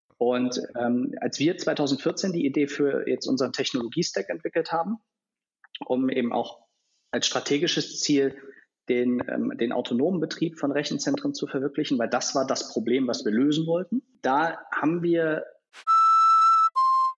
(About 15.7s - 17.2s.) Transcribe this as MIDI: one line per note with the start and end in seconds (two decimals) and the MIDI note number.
15.88 16.67 88
16.76 17.07 84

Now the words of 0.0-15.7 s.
Und ähm, als wir 2014 die Idee für jetzt unseren Technologiestack entwickelt haben, um eben auch als strategisches Ziel den, ähm, den autonomen Betrieb von Rechenzentren zu verwirklichen, weil das war das Problem, was wir lösen wollten. Da haben wir